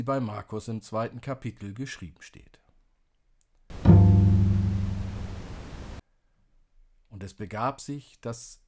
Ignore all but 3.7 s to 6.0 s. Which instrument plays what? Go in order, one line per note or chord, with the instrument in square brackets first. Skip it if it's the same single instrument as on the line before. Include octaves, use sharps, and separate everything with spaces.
[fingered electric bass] D1 G2 F3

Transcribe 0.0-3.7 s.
bei Markus im zweiten Kapitel geschrieben steht.